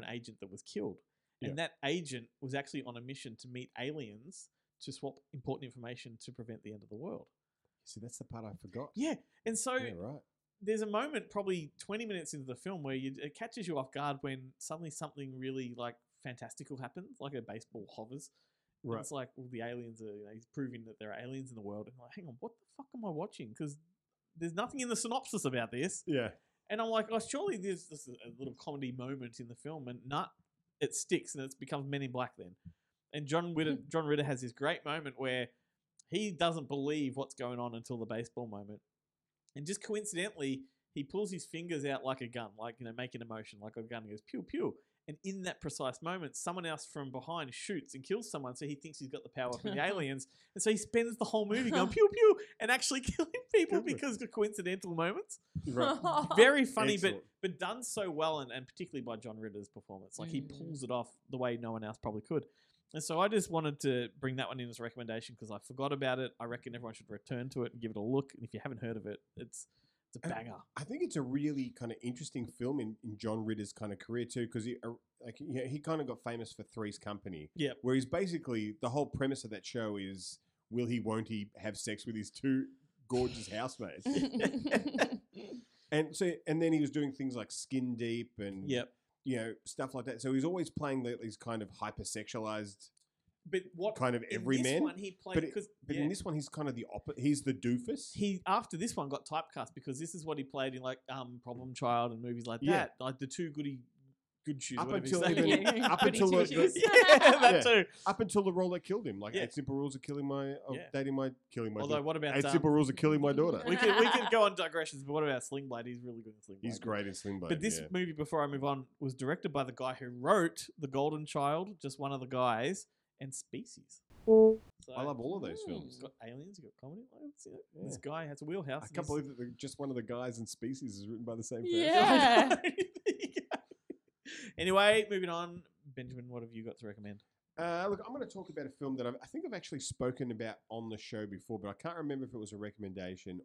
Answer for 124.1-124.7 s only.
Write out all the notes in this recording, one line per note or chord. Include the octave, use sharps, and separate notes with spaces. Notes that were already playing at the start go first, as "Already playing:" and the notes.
A3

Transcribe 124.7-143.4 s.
So I love all of those films. He's got aliens, he's got comedy. Like, it's, you know, Yeah. This guy has a wheelhouse. I and can't he's- believe that the, just one of the guys in Species is written by the same person. Yeah. There you go. anyway, moving on. Benjamin, what have you got to recommend? Uh, look, I'm going to talk about a film that I've, I think I've actually spoken about on the show before, but I can't remember if it was a recommendation